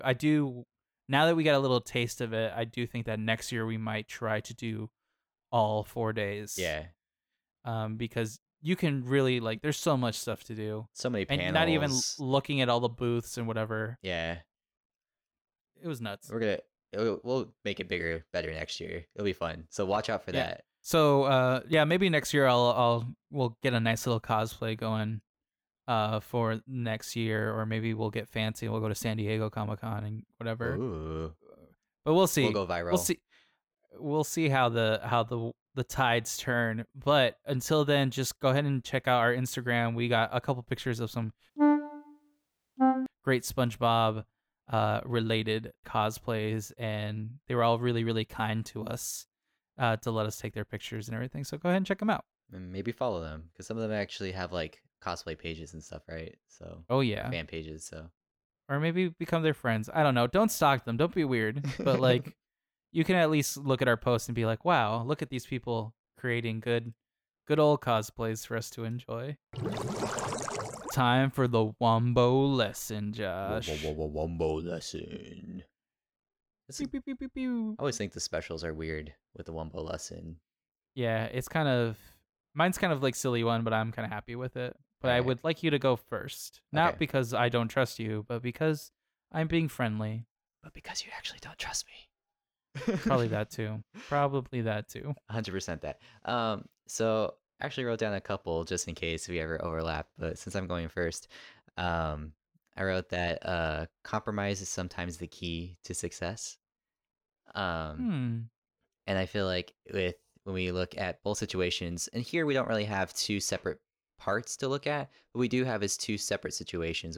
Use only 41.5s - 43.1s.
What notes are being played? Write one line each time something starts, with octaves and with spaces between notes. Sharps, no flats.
D4
C4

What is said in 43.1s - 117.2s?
great SpongeBob uh related cosplays and they were all really really kind to us uh to let us take their pictures and everything. So go ahead and check them out. And maybe follow them because some of them actually have like cosplay pages and stuff, right? So Oh yeah. fan pages. So Or maybe become their friends. I don't know. Don't stalk them. Don't be weird. But like you can at least look at our posts and be like, "Wow, look at these people creating good good old cosplays for us to enjoy." Time for the Wombo lesson, Josh. wombo lesson. Pew, pew, pew, pew. I always think the specials are weird with the wombo lesson. Yeah, it's kind of mine's kind of like silly one, but I'm kind of happy with it. But I would like you to go first, not Okay. because I don't trust you, but because I'm being friendly. But because you actually don't trust me. Probably that too. Probably that too. 100% that. Um, so I actually wrote down a couple just in case we ever overlap, but since I'm going first, um, I wrote that uh, compromise is sometimes the key to success. Um, Hmm. and I feel like with when we look at both situations, and here we don't really have two separate parts to look at, but we do have is two separate situations.